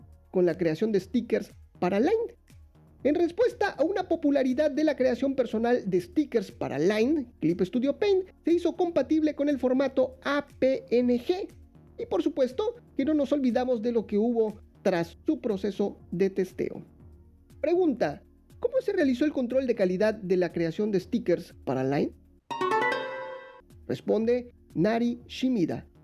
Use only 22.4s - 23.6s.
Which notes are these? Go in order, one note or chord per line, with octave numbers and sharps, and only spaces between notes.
A#5
F#4
A4
B4
C5